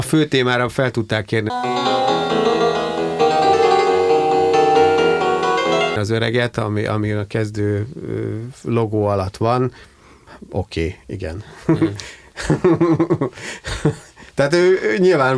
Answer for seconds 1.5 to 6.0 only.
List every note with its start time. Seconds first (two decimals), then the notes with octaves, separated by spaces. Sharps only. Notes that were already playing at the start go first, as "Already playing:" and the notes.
Already playing: B3
1.64 B2
1.76 C#4
1.85 G#3 C4
2.08 E2 C#4
2.30 E2 A3
2.45 A#3
2.52 E2
2.61 A#3
2.75 G#3
2.98 E2
3.19 D#3 A#3
3.31 D#4
3.42 F#2 G4
3.53 A4
3.62 F#3 G#4
3.71 G4
3.79 G#4
3.87 F#2
4.09 D#3
4.32 F#2
4.54 D#3 A4
4.75 F#2 A#4
4.98 E2 A#4
5.21 F#3
5.43 F#3 B4
5.58 C5
5.66 E2
5.72 E5
5.81 F5